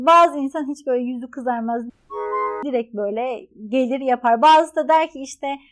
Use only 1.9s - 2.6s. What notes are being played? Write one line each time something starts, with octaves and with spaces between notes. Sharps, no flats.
D#4 G#4 B4 C#6
C6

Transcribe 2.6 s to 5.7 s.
Direkt böyle gelir yapar. Bazısı da der ki işte